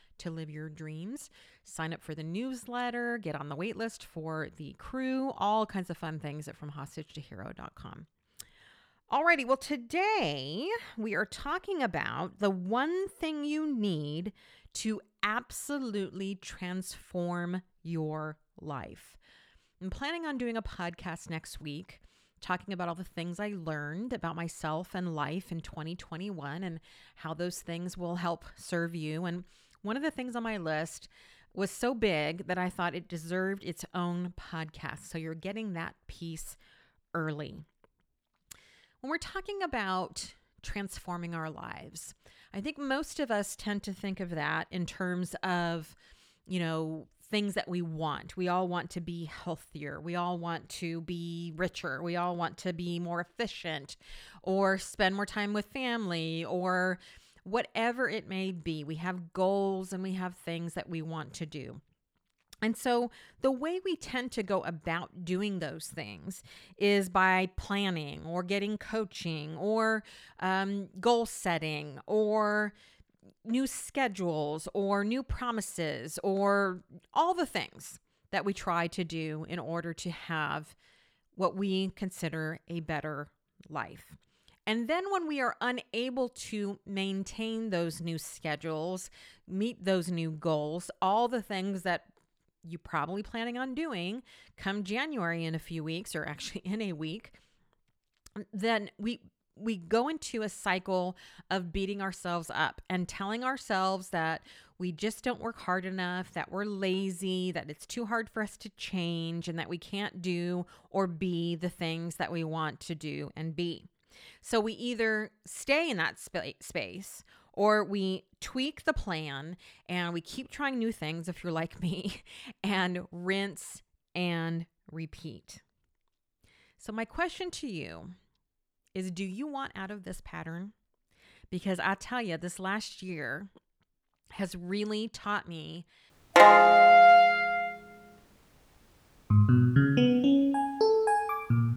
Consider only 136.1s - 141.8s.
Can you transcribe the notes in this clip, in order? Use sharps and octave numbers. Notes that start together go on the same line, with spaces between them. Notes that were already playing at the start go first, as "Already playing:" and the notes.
F3 G#3 F5
G#2
B2
C#3
B3
C#4
G#5
A4
G#5
D6
A#2